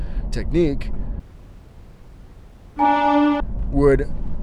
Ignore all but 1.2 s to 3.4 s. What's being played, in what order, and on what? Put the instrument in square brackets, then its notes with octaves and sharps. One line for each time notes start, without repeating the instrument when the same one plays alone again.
[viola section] D4 [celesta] G#5 A#5